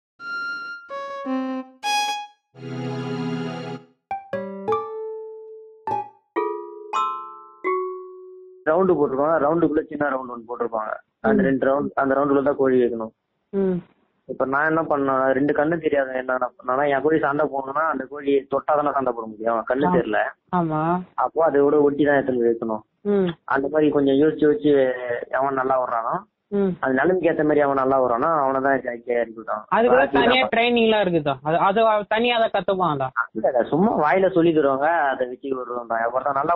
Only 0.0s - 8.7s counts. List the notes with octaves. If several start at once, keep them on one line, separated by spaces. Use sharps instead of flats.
F6
C#5
C4
G#5
C3 E3 B3 G#4 F6
G5
G3 C#5
A4 G#5 D6
G4 G#5 A5
F4 G#4 A4
A5 C6 D6 E6
F#4 G4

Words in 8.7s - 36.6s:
ரவுண்டு போட்டிருப்பாங்க. ரவுண்டுக்குள்ள சின்ன ரவுண்ட் ஒன்று போட்டிருப்பாங்க. அந்த ரெண்டு ரவுண்ட் அந்த ரவுண்டுக்குள்ள தான் கோழி வைக்கணும். இப்ப நான் என்ன பண்ணேன் ரெண்டு கண்ணு தெரியாது என்ன பண்ணா என் கோழி சண்டை போடணும்னா அந்த கோழி தொட்டாதானே சண்டை போட முடியும். கண்ணு தெரியல. அப்போ அதோட ஒட்டி தான் எடுத்துன்னு வைக்கணும். அந்த மாதிரி கொஞ்சம் யோசிச்சு யோசிச்சு அவன் நல்லா வர்றானோ ம். அந்த நிலைமைக்கு ஏத்த மாதிரி அவன் நல்லா வரானோ அவனை தான் ஜாக்கியா இறக்கிவிட்டான் அதுக்கு தனியா ட்ரைனிங் எல்லாம் இருக்குதா? அது அது தனியா அதை கத்துப்பாங்களா இல்ல சும்மா வாயில சொல்லி தருவாங்க அதை வச்சு வருவாங்க தான் ஒருத்தன் நல்லா